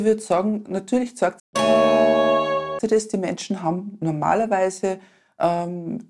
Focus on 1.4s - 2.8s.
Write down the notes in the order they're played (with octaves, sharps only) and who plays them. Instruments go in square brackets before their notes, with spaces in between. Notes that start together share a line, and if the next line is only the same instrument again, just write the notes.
[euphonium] D#2 [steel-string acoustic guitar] A3 E5 G#5 [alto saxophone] C#5